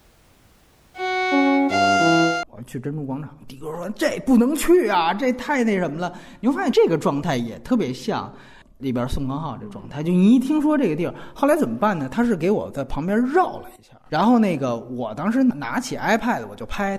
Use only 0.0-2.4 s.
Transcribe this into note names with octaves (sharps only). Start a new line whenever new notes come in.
F#4
C#4
G2 F5
E3